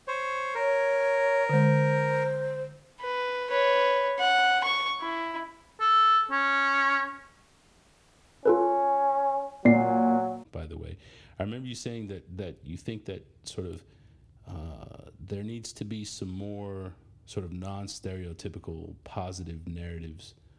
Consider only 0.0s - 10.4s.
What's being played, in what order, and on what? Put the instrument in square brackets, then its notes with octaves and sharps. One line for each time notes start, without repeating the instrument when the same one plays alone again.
[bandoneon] C5 C#5
[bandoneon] A#4 [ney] C#5
[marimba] D3 G#3 [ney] C5
[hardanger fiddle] B4
B4 C#5
F#5
C#6
E4
[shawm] A4
C#4
[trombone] C#4 [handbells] F4 A4 B4
[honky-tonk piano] A#2 [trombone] F#3 [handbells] D5 C7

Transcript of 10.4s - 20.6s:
by the way, I remember you saying that that you think that sort of uh, there needs to be some more sort of non-stereotypical positive narratives